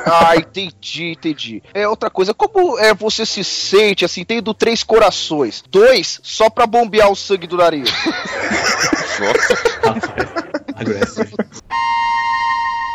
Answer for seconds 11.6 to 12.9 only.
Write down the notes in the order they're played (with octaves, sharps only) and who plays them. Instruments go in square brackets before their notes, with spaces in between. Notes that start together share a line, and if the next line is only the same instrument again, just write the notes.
[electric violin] A#5 C6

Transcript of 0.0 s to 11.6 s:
Ah, entendi, entendi. É outra coisa, como é você se sente assim, tendo três corações? Dois só pra bombear o sangue do nariz. Rapaz, agressivo.